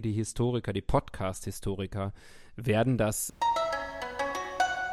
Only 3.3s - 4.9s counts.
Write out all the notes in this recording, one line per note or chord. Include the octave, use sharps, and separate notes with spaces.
A#5
E5
C#4
B3
C#4
F#4
F#5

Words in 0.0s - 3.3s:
die Historiker, die Podcast-Historiker werden das